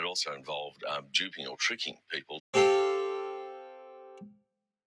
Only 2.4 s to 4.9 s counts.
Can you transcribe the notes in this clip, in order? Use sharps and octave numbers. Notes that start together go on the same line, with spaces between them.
C4 G4 A4 F5 G5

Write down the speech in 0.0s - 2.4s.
it also involved um, duping or tricking people